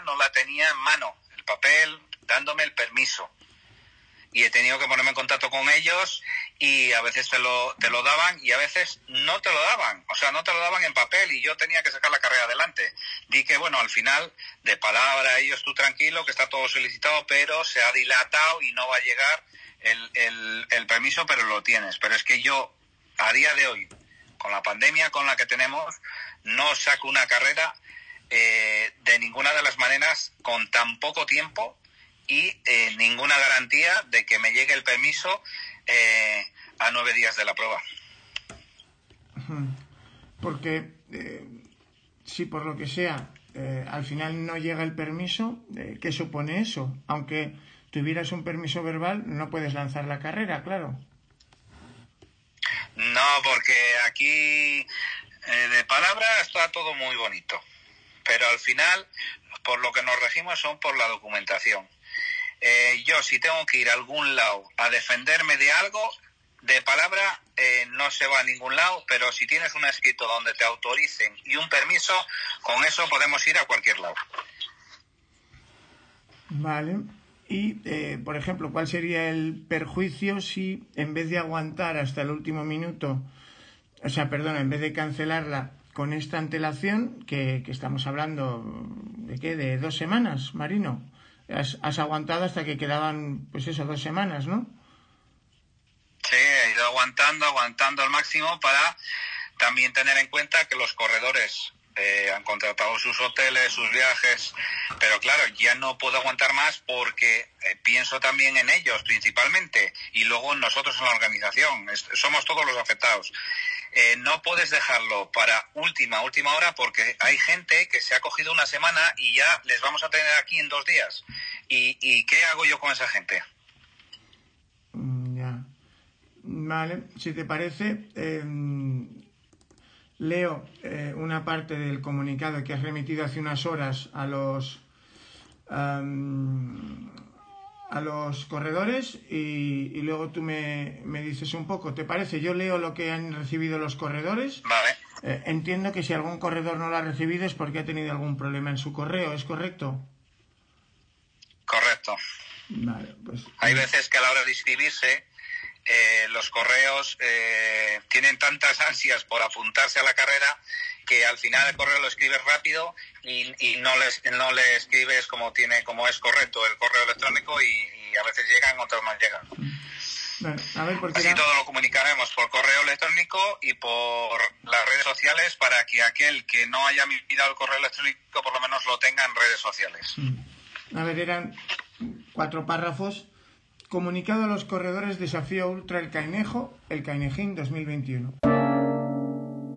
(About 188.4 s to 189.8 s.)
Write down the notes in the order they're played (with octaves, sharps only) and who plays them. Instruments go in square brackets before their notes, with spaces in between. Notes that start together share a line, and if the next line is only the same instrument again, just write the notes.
[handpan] C#3 A#3 C#4 D4 D5 E5